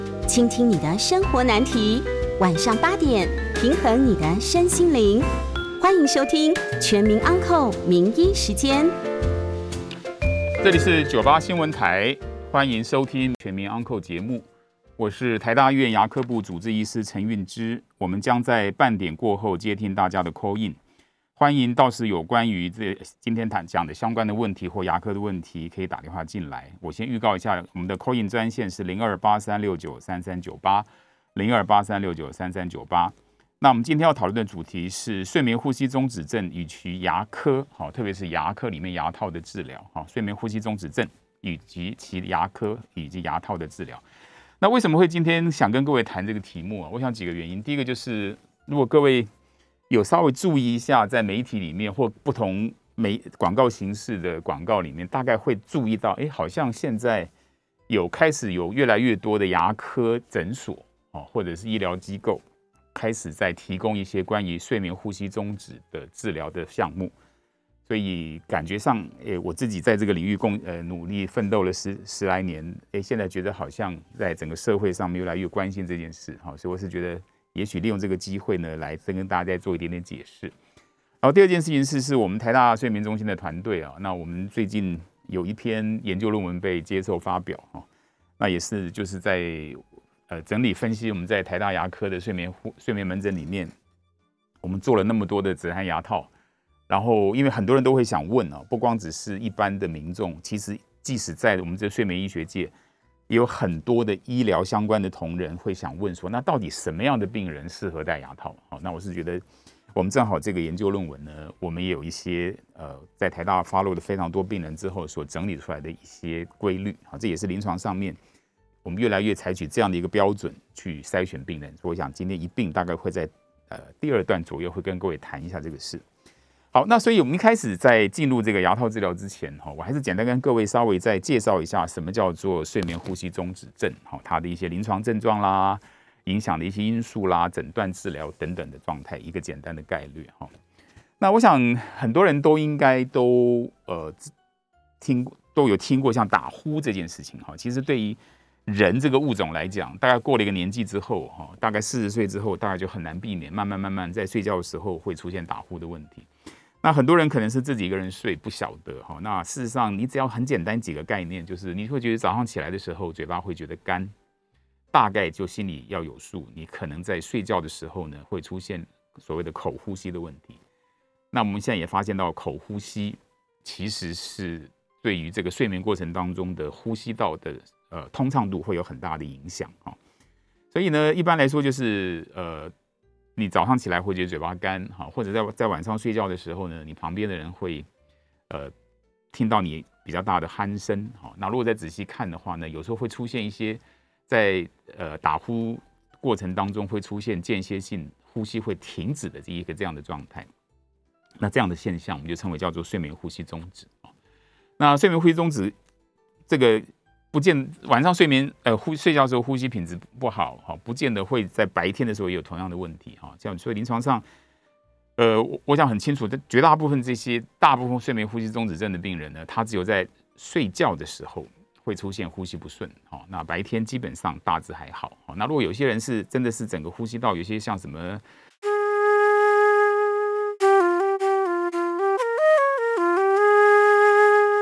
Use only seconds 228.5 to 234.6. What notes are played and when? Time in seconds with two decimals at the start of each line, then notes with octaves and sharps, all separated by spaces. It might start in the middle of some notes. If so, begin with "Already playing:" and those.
228.63 G#4
230.61 G4
230.80 F4
231.00 G4
231.20 G4
231.46 F4
231.72 F4
231.99 G4
232.18 C5
232.22 A#4
232.38 D#5
232.58 C#5
232.78 A#4
232.97 F4
233.17 G4
233.37 G#4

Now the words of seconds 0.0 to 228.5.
倾听你的生活难题。晚上八点，平衡你的身心灵。欢迎收听《全民安扣名医时间》。这里是九八新闻台，欢迎收听《全民安扣节目。我是台大医院牙科部主治医师陈运之。我们将在半点过后接听大家的 call in。欢迎，倒是有关于这今天谈讲的相关的问题或牙科的问题，可以打电话进来。我先预告一下，我们的 call in 专线是零二八三六九三三九八 零二八三六九三三九八。那我们今天要讨论的主题是睡眠呼吸中止症以及牙科，好，特别是牙科里面牙套的治疗，好，睡眠呼吸中止症以及其牙科以及牙套的治疗。那为什么会今天想跟各位谈这个题目啊？我想几个原因，第一个就是如果各位。有稍微注意一下，在媒体里面或不同媒广告形式的广告里面，大概会注意到，哎，好像现在有开始有越来越多的牙科诊所哦，或者是医疗机构开始在提供一些关于睡眠呼吸中止的治疗的项目，所以感觉上，诶，我自己在这个领域共呃努力奋斗了十十来年，诶，现在觉得好像在整个社会上面越来越关心这件事，好，所以我是觉得。也许利用这个机会呢，来再跟大家再做一点点解释。然后第二件事情是，是我们台大睡眠中心的团队啊，那我们最近有一篇研究论文被接受发表啊，那也是就是在呃整理分析我们在台大牙科的睡眠睡眠门诊里面，我们做了那么多的止鼾牙套，然后因为很多人都会想问啊，不光只是一般的民众，其实即使在我们这睡眠医学界。也有很多的医疗相关的同仁会想问说，那到底什么样的病人适合戴牙套？好，那我是觉得我们正好这个研究论文呢，我们也有一些呃，在台大发落的非常多病人之后所整理出来的一些规律，好，这也是临床上面我们越来越采取这样的一个标准去筛选病人。所以我想今天一并大概会在呃第二段左右会跟各位谈一下这个事。好，那所以我们一开始在进入这个牙套治疗之前，哈，我还是简单跟各位稍微再介绍一下什么叫做睡眠呼吸中止症，哈，它的一些临床症状啦，影响的一些因素啦，诊断治疗等等的状态，一个简单的概率，哈。那我想很多人都应该都呃听都有听过像打呼这件事情，哈，其实对于人这个物种来讲，大概过了一个年纪之后，哈，大概四十岁之后，大概就很难避免，慢慢慢慢在睡觉的时候会出现打呼的问题。那很多人可能是自己一个人睡，不晓得哈。那事实上，你只要很简单几个概念，就是你会觉得早上起来的时候嘴巴会觉得干，大概就心里要有数。你可能在睡觉的时候呢，会出现所谓的口呼吸的问题。那我们现在也发现到，口呼吸其实是对于这个睡眠过程当中的呼吸道的呃通畅度会有很大的影响哈。所以呢，一般来说就是呃。你早上起来会觉得嘴巴干，哈，或者在在晚上睡觉的时候呢，你旁边的人会，呃，听到你比较大的鼾声，哈。那如果再仔细看的话呢，有时候会出现一些在呃打呼过程当中会出现间歇性呼吸会停止的这一个这样的状态。那这样的现象我们就称为叫做睡眠呼吸中止啊。那睡眠呼吸中止这个。不见晚上睡眠，呃，呼睡觉时候呼吸品质不好，哈，不见得会在白天的时候也有同样的问题，哈，这样所以临床上，呃，我我想很清楚，绝大部分这些大部分睡眠呼吸中止症的病人呢，他只有在睡觉的时候会出现呼吸不顺，哈，那白天基本上大致还好，哈，那如果有些人是真的是整个呼吸道有些像什么